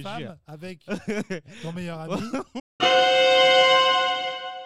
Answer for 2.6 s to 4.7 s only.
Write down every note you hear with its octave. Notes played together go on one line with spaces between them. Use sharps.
C5 F#5